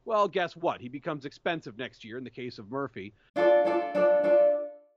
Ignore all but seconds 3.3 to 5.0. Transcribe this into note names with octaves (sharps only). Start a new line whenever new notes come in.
D4 F4 A4 D5
D4 F4 A4 D5
D4 F4 A4 D5
D4 F4 A4 D5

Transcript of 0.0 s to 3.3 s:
Well, guess what? He becomes expensive next year in the case of Murphy.